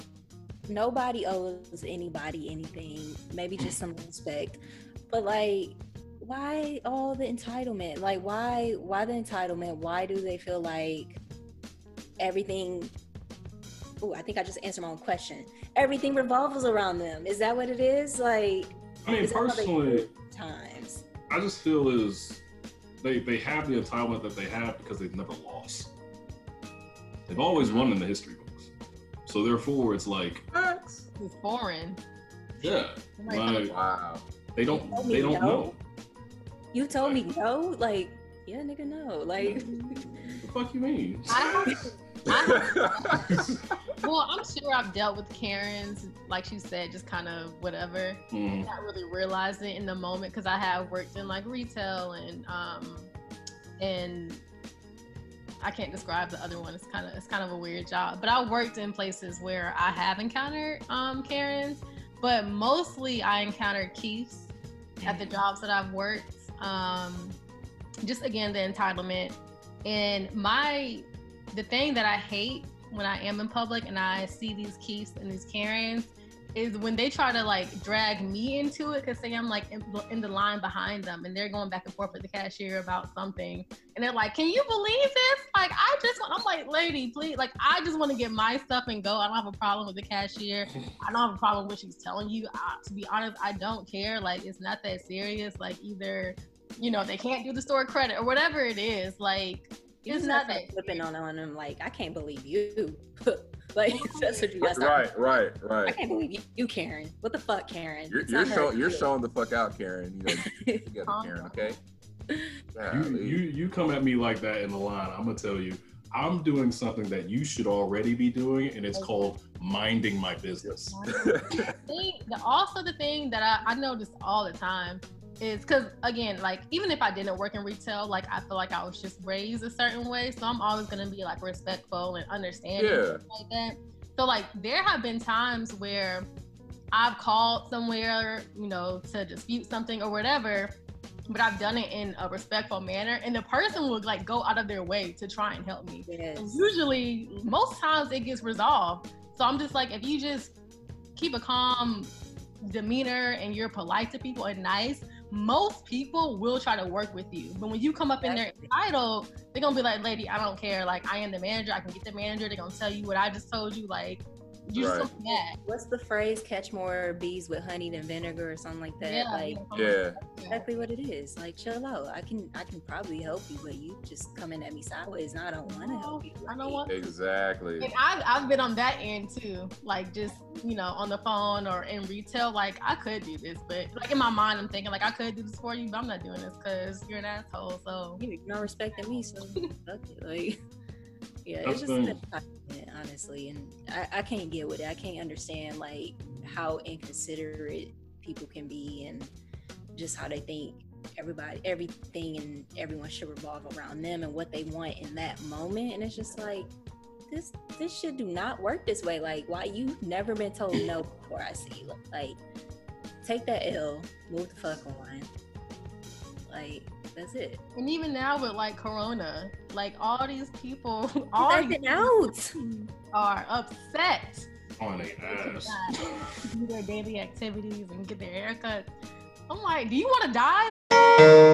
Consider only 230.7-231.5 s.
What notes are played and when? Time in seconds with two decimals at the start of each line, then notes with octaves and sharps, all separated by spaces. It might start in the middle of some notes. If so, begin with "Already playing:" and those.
230.91 C#4 A#4
231.18 D#3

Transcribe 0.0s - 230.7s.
nobody owes anybody anything. Maybe just some respect, but like, why all the entitlement? Like, why why the entitlement? Why do they feel like everything. Oh, I think I just answered my own question. Everything revolves around them. Is that what it is? Like, I mean, is that how they personally, times. I just feel is they they have the entitlement that they have because they've never lost. They've always won in the history books. So therefore, it's like, It's foreign. yeah, oh Like, like, Wow. they don't You told me they don't no. know. You told me no. Like, yeah, nigga, no. Like, What the fuck you mean? I I well, I'm sure I've dealt with Karens, like she said, just kind of whatever, Mm, not really realizing in the moment because I have worked in like retail and um and I can't describe the other one. It's kind of it's kind of a weird job, but I worked in places where I have encountered um Karens, but mostly I encountered Keiths at the jobs that I've worked. Um, just again the entitlement and my the thing that I hate when I am in public and I see these Keiths and these Karens is when they try to like drag me into it because say I'm like in, in the line behind them and they're going back and forth with the cashier about something and they're like, "Can you believe this? Like, I just want." I'm like, "Lady, please, like, I just want to get my stuff and go. I don't have a problem with the cashier. I don't have a problem with what she's telling you. I, to be honest, I don't care. Like, it's not that serious. Like, either." You know, they can't do the store credit or whatever it is. Like, you it's just not not flipping on on them. Like, I can't believe you. like, that's what you got. right, right, I can't believe you, you, Karen. What the fuck, Karen? You're, you're, not show, you're showing the fuck out, Karen. You know, together, Karen. down. Okay. you, you you come at me like that in the line. I'm gonna tell you, I'm doing something that you should already be doing, and it's called minding my business. thing, the, also the thing that I, I notice all the time is because again, like even if I didn't work in retail, like I feel like I was just raised a certain way, so I'm always gonna be like respectful and understanding Yeah. and like that. So like there have been times where I've called somewhere, you know, to dispute something or whatever, but I've done it in a respectful manner, and the person would like go out of their way to try and help me. And Yes. usually, most times it gets resolved. So I'm just like, if you just keep a calm demeanor and you're polite to people and nice, most people will try to work with you. But when you come up in there Exactly. entitled, they're gonna be like, lady, I don't care. Like, I am the manager. I can get the manager. They're gonna tell you what I just told you. Like, you just Right. don't mad. What's the phrase? Catch more bees with honey than vinegar, or something like that. Yeah, like Yeah. exactly what it is. Like chill out. I can I can probably help you, but you just coming at me sideways. And I don't want to help you. I don't want Exactly. And I've, I've been on that end too, like just, you know, on the phone or in retail. Like, I could do this, but like in my mind, I'm thinking, like, I could do this for you, but I'm not doing this because you're an asshole. So, you are not respecting me, so fuck it. Like yeah, That's it's just entitlement, honestly, and I, I can't get with it. I can't understand like how inconsiderate people can be and just how they think everybody everything and everyone should revolve around them and what they want in that moment. And it's just like this this should do not work this way. Like why you never been told no before i see you. Like take that l move the fuck on. Like that's it and even now with like Corona, like all these people, all all acting out are upset oh, On a ass. do their daily activities and get their haircuts. I'm like, do you want to die?